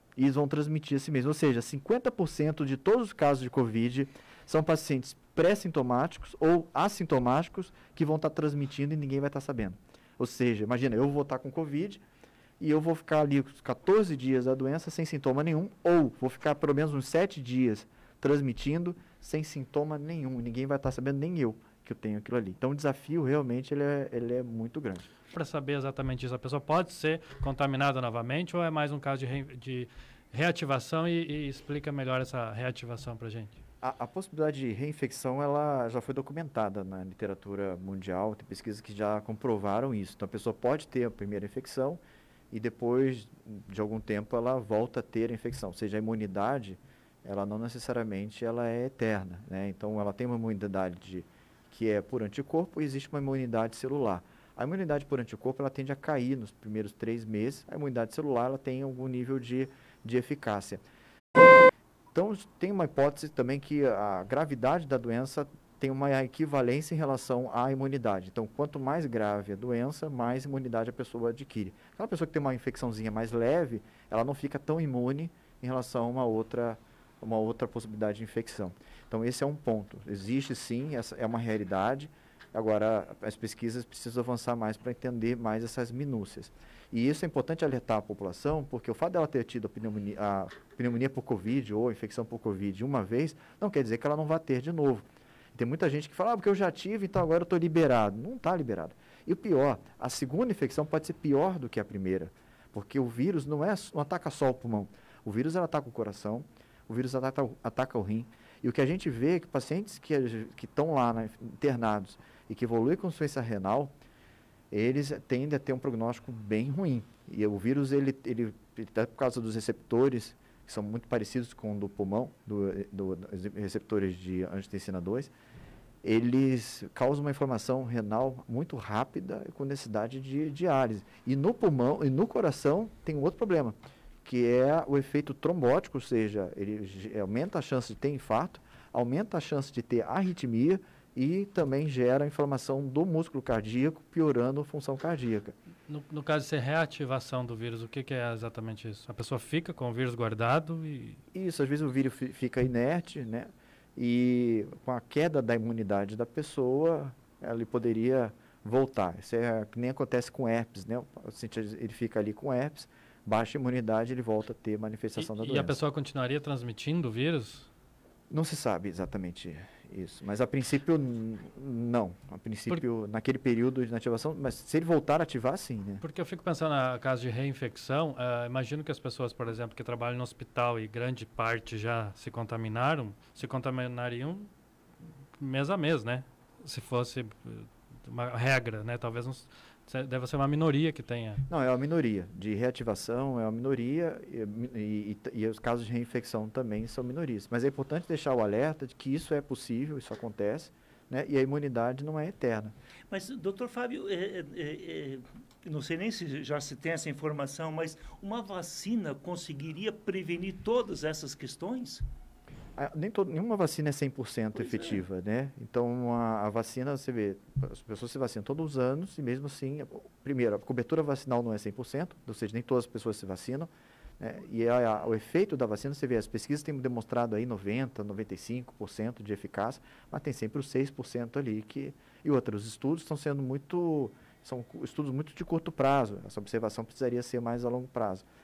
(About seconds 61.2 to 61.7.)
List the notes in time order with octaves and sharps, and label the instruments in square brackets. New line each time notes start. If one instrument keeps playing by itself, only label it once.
[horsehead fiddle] C5